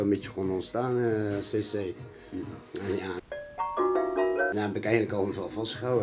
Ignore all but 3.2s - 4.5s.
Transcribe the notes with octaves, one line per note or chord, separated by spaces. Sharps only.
D5
F#5 A#5 C#6
D4 F4 F#4 B4 D#5 D6
D#4 E4 G4 B4 E5 F5
D4 F#4 A#4 E5 B5
A#4 B4 C#5 F5